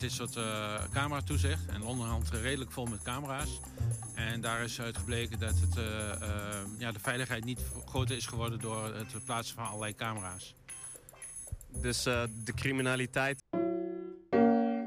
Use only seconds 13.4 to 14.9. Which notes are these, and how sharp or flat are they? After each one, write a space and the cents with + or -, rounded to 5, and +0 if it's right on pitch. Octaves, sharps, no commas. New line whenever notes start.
F#3 +0 E4 +40
A#3 +0 C#4 +30 F#4 +45